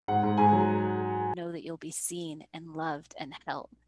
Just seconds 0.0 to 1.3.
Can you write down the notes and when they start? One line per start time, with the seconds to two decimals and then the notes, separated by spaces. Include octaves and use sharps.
0.08 G#2 F#5
0.23 G#2
0.37 G#2 G#5
0.53 F#3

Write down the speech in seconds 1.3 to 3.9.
know that you'll be seen and loved and held.